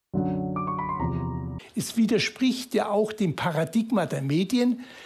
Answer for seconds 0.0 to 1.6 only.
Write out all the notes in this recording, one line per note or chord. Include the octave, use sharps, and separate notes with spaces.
F#2 D3 F#3
D6
C#6
B5
C6
E2 C3 F3 A#5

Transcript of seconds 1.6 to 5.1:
Es widerspricht ja auch dem Paradigma der Medien,